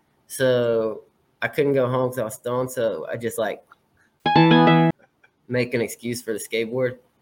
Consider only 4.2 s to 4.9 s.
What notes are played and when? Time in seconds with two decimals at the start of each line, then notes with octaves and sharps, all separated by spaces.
4.26 G#5
4.35 E3 A5
4.50 B3 G#5
4.67 E3 E5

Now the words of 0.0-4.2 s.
so I couldn't go home because I was stoned. So I just like